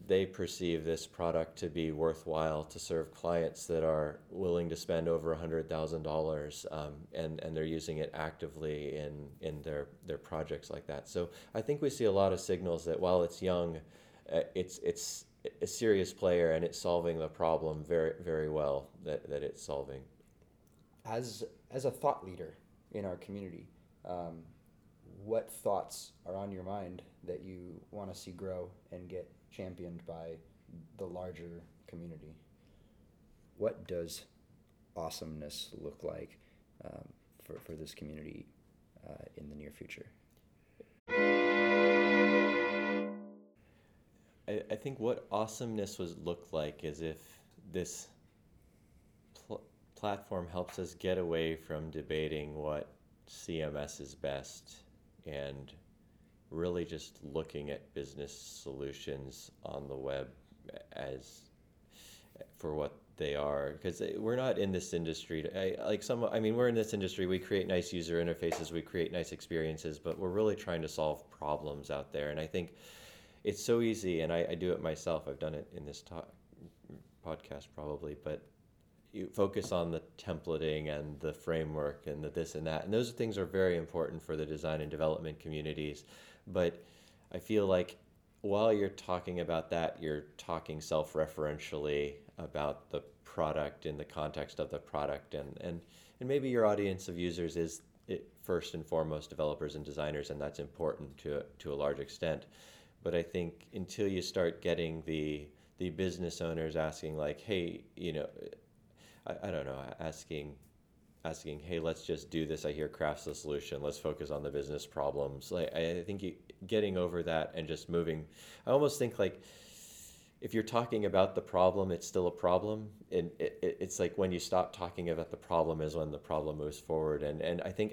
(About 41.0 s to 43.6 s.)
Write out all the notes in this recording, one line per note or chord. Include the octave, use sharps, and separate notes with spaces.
G#3 D4 F4 B4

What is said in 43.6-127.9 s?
I, I think what awesomeness would look like is if this pl- platform helps us get away from debating what CMS is best and really just looking at business solutions on the web as for what they are. Because uh, we're not in this industry I, like some i mean we're in this industry we create nice user interfaces we create nice experiences but we're really trying to solve problems out there. And i think it's so easy, and I, I do it myself. I've done it in this talk, podcast probably, but you focus on the templating and the framework and the this and that, and those things are very important for the design and development communities. But I feel like while you're talking about that, you're talking self-referentially about the product in the context of the product, and and and maybe your audience of users is first and foremost developers and designers, and that's important to to a large extent. But I think until you start getting the the business owners asking like, hey, you know, I, I don't know, asking asking, hey, let's just do this. I hear craft's the solution. Let's focus on the business problems. Like I think you, getting over that and just moving. I almost think like if you're talking about the problem, it's still a problem. And it, it, it's like when you stop talking about the problem is when the problem moves forward. And and I think